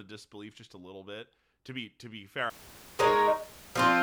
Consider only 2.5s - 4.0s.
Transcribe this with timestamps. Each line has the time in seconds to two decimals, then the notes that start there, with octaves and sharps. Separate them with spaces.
2.99 G#3 D#4 A#4 C#5
3.75 F3 C4 F4